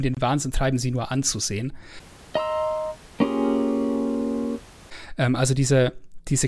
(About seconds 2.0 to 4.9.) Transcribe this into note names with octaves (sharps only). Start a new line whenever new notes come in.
D#5 A#5 C6 E6
A#3 C#4 F4 G4 G#4